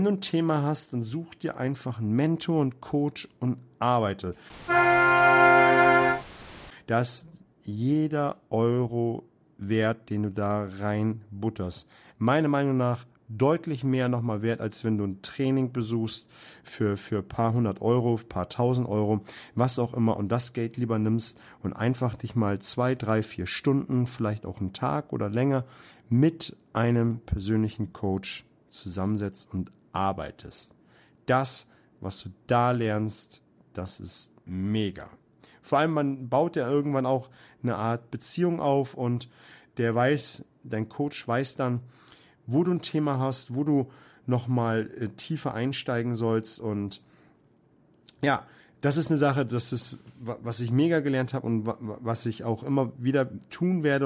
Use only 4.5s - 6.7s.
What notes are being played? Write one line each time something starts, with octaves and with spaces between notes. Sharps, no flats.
C3 F4